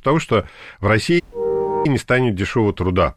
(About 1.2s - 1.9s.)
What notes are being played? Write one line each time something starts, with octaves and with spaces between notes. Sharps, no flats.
G#2 D#3 G3 G4 A#4